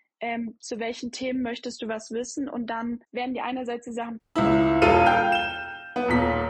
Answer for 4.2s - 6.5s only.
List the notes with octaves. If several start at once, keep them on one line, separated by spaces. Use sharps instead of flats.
C#2 E4
E1 F4 A4 F5 D#7
F5 G5 F6 G6
E7 G7
B3
D#1 A#2 B6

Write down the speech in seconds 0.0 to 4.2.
ähm, zu welchen Themen möchtest du was wissen und dann werden dir einerseits die Sachen